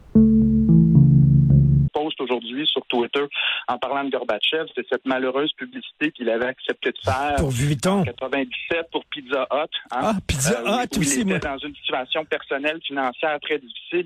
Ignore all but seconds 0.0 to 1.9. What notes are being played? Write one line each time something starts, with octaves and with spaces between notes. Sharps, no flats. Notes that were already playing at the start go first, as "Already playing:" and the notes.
C#2 A3
C#2
E3
C#3
C#2
C#2